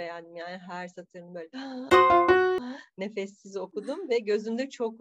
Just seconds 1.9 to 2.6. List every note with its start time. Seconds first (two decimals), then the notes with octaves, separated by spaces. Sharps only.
1.91 F#4 C5 F#5 C6 D#6
2.10 F4
2.28 F#4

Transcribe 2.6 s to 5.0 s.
nefessiz okudum ve gözümde çok